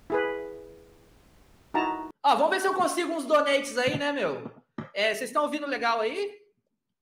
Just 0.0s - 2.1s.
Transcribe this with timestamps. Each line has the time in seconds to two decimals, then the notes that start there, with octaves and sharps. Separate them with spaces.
0.10 E4 G#4 B4
1.74 D#4 E4 F#4 A5 A#5